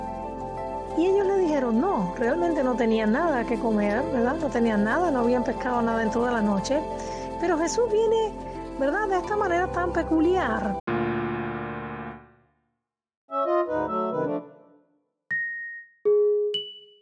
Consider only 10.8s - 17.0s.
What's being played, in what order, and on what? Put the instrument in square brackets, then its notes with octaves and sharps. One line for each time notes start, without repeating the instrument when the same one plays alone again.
[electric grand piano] D2 A#2 F4
[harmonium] C#4 E5
F4 D#5
D2 G#2 D#4 B4
F#3 A3 E5
F#2 C3 D#3 B4
F3 A3 D4
[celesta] A#6
G#4
F#7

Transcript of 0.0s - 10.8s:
Y ellos le dijeron, no, realmente no tenían nada que comer, ¿verdad? No tenían nada, no habían pescado nada en toda la noche. Pero Jesús viene ¿verdad? De esta manera tan peculiar.